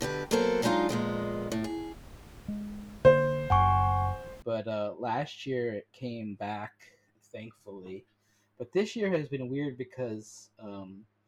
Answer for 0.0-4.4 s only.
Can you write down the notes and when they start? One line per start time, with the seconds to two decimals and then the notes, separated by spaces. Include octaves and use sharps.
0.01 B2 D3 G4 B4
0.31 F#3 A#3 B3 A4 A#4 C5
0.62 F#3 G#3 D4 D#4 F4 F5
0.89 F2 A#2 G#3 B3
1.52 A2
1.64 G#4
2.48 G#3
3.05 D3 A#3 C5
3.50 F#1 F#2 F#5 G#5 C#6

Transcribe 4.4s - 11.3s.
but uh, last year it came back thankfully but this year has been weird because um,